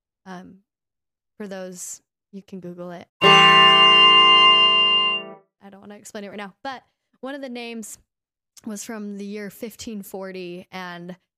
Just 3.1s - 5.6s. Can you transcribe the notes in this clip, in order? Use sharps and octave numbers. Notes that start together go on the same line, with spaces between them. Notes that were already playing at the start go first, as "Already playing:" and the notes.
E3 G3 A3 C6 F7